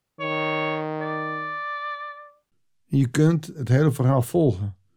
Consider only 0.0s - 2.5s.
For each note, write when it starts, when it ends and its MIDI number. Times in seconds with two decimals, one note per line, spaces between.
0.20 1.59 51
0.20 0.80 73
1.01 2.36 74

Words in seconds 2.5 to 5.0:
Je kunt het hele verhaal volgen.